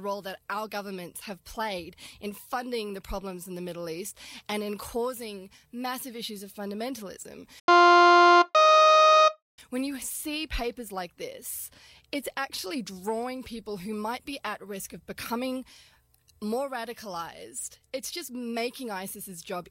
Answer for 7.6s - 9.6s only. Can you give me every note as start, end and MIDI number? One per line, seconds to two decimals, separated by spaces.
7.68 8.41 65
8.55 9.28 75